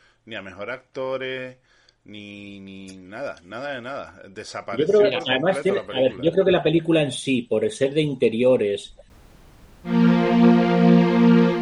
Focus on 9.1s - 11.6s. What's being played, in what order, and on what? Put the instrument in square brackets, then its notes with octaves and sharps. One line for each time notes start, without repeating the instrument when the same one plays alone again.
[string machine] F3 A#3